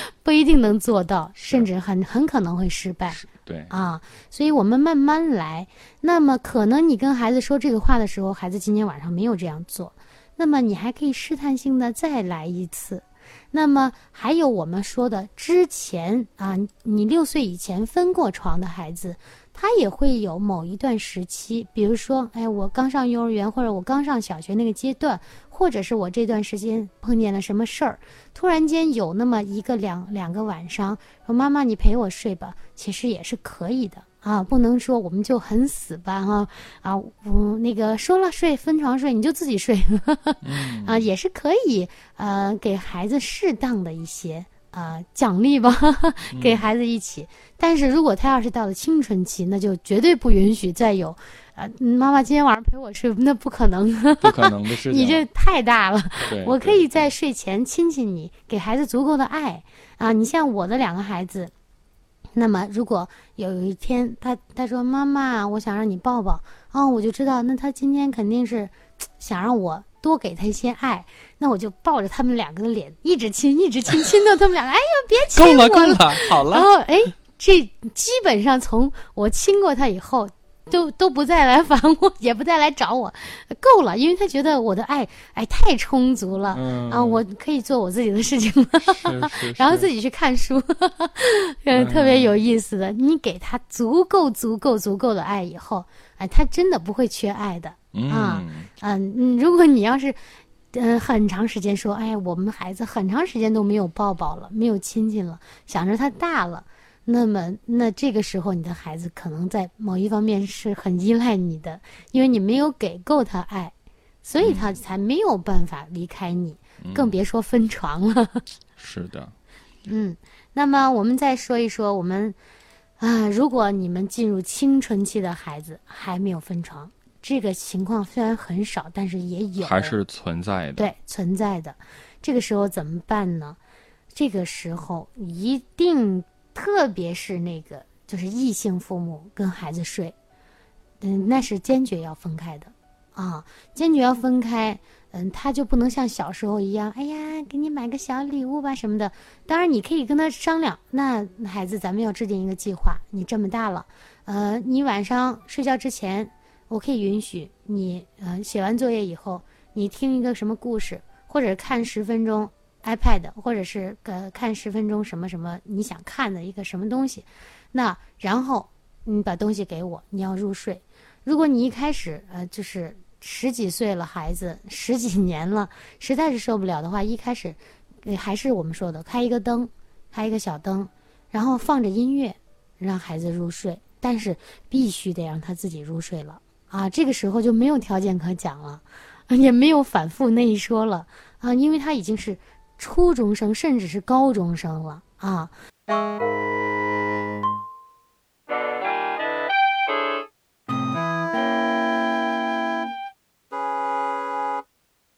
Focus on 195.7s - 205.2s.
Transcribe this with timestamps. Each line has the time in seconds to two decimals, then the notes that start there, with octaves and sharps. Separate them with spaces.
195.89 G#3 E5 C#6 E6
196.20 G#2 A#4 F5 B5
197.43 C6
198.49 B2 D3 D4
198.82 D#3 G3 A#3 F4 G5 G#5
199.17 D3 E3 E4 B4 D#5 A5
199.49 G5
199.87 D4 E4 G#4 A4 C5 C#5
200.68 A2 C3 D#6
200.94 E3 E4
201.33 A#3 C#4 G5
203.52 C#4 G#4 B4